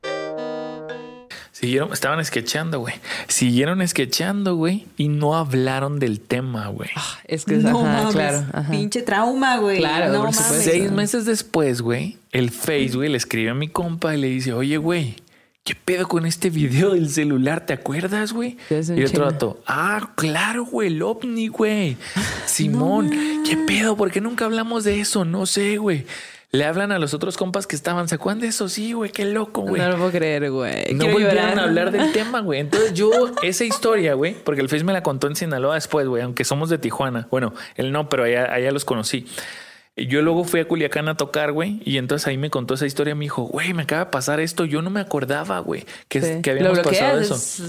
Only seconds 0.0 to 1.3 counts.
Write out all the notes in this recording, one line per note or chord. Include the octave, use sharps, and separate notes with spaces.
D#3 G4 C5 C#5
B3
B3 B4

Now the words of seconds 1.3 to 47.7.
siguieron, estaban sketchando, güey. Siguieron sketchando, güey, y no hablaron del tema, güey. Es que No ajá, mames. claro. ajá. Pinche trauma, güey. Claro, no mames. Seis meses después, güey, el Face, güey, le escribe a mi compa y le dice, oye, güey, ¿qué pedo con este video del celular? ¿Te acuerdas, güey? Y otro vato, ah, claro, güey, el ovni, güey. Simón, ¿qué pedo? ¿Por qué nunca hablamos de eso? No sé, güey. Le hablan a los otros compas que estaban, ¿se acuerdan de eso? Sí, güey, qué loco, güey. No lo puedo creer, güey. No volvieron a hablar del tema, güey. Entonces yo, esa historia, güey, porque el Face me la contó en Sinaloa después, güey, aunque somos de Tijuana. Bueno, él no, pero allá, allá los conocí. Yo luego fui a Culiacán a tocar, güey, y entonces ahí me contó esa historia. Me dijo, güey, me acaba de pasar esto. Yo no me acordaba, güey, que, Sí. que Lo habíamos pasado eso.